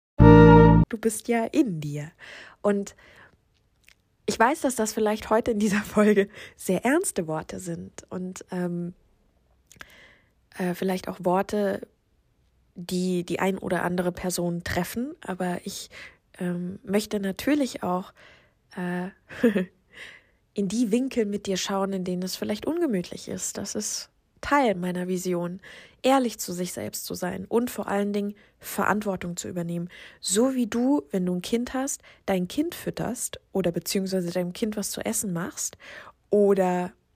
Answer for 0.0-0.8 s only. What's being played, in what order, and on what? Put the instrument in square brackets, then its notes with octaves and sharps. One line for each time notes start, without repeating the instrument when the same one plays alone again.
[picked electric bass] A1 [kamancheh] D4 A#4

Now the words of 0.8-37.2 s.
Du bist ja in dir. Und ich weiß, dass das vielleicht heute in dieser Folge sehr ernste Worte sind und ähm, äh, vielleicht auch Worte, die die ein oder andere Person treffen, aber ich ähm, möchte natürlich auch äh, in die Winkel mit dir schauen, in denen es vielleicht ungemütlich ist. Das ist Teil meiner Vision, ehrlich zu sich selbst zu sein und vor allen Dingen Verantwortung zu übernehmen. So wie du, wenn du ein Kind hast, dein Kind fütterst oder beziehungsweise deinem Kind was zu essen machst oder